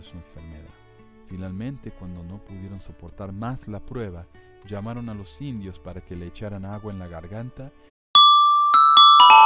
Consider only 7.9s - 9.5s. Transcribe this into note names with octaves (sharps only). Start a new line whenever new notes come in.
D6
E6
D6
B5
A5